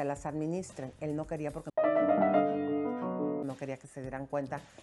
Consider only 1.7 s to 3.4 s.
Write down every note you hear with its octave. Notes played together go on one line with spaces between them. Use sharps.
D#5
D#3 D5 E5
D5 E5
G2
D#5 F5
G3 E5 F#5
D3 D#5 F5
G2
D3
B3
F#3
D3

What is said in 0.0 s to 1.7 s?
las administren. Él no quería porque